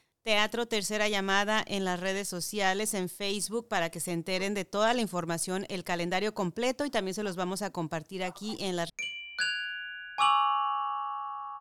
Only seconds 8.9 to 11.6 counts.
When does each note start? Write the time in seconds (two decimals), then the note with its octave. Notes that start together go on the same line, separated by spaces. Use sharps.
8.99 D7 F#7
9.39 F#6 G#6 F7
10.18 G#5 C#6 D6 E6 F7 F#7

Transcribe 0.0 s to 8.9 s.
Teatro Tercera Llamada en las redes sociales, en Facebook, para que se enteren de toda la información, el calendario completo y también se los vamos a compartir aquí en las